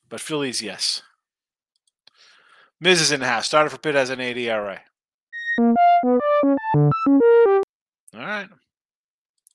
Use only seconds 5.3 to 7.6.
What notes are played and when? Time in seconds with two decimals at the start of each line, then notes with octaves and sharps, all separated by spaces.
5.32 A#6
5.58 A#3
5.76 F5
6.03 B3
6.20 D5
6.43 C#4
6.57 A5
6.74 D3
6.91 E6
7.06 C#4
7.20 A#4
7.46 G4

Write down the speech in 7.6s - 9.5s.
All right.